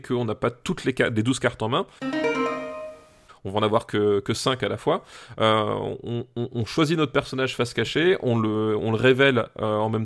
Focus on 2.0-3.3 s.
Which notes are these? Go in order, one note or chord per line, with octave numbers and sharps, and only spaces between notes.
C4
D#4
A#4
C4
D#5